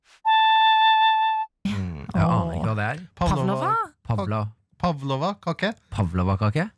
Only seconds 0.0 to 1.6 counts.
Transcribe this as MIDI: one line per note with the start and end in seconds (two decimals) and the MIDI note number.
0.25 1.42 81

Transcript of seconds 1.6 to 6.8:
i. Jeg aner ikke hva det er. Pavlova? Pavla, Pavlova-kake. Pavlova-kake?